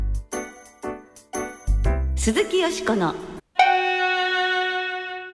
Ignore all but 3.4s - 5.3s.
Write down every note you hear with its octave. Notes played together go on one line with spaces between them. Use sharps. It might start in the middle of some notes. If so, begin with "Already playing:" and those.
F#4 F#5 G5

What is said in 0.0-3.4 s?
鈴木よしこの